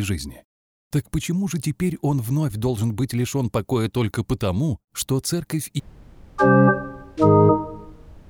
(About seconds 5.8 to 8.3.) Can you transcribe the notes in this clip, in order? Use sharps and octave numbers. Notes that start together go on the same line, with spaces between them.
C3 G3 C#4 G4 C5
G#2 D#3 G#3 D#4 G#4